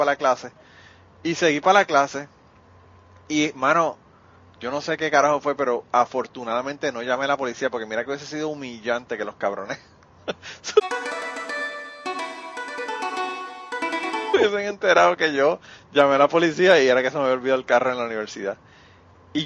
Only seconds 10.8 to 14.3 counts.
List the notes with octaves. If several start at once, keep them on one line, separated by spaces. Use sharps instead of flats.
F#4
B4
D5
E5
E5
E5
D5
F#4
E4
B4
D5
B4
A4
F#4
F#4
B4
E4
E4
F#4
A4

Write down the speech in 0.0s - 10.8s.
para la clase. Y seguí para la clase. Y, mano, yo no sé qué carajo fue, pero afortunadamente no llamé a la policía, porque mira que hubiese sido humillante que los cabrones se